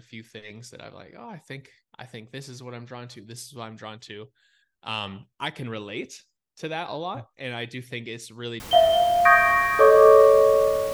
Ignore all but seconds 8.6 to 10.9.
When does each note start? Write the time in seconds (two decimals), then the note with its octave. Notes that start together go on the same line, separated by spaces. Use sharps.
8.71 E5 F5 G7
9.25 C#6 D#6 G6 G#6 A#6 D7
9.79 A4 C#5 D#5 C#6 D6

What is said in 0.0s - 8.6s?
few things that I'm like, oh, I think I think this is what I'm drawn to. This is what I'm drawn to. Um, I can relate to that a lot, and I do think it's really